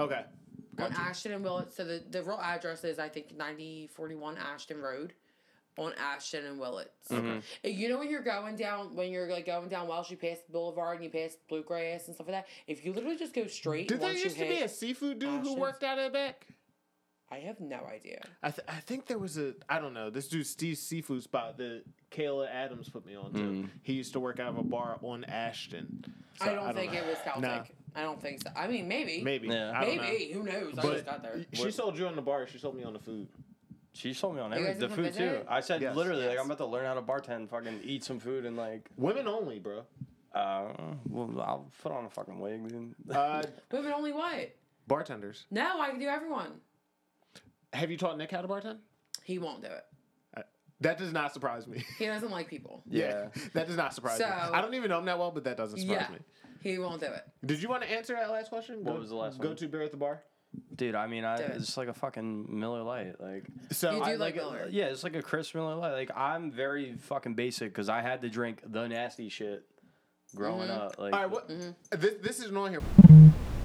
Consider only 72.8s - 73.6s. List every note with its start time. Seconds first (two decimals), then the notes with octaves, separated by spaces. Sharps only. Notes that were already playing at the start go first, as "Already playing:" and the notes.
72.98 G3
73.04 F3
73.09 D#3